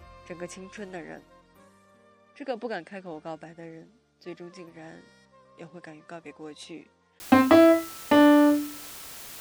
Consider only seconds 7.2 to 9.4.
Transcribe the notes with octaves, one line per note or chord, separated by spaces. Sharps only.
C4
E4
D4